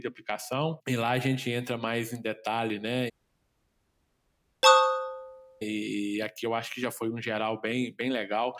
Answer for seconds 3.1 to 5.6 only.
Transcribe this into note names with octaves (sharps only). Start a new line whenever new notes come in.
C5 A5 C#6 D#6 F#6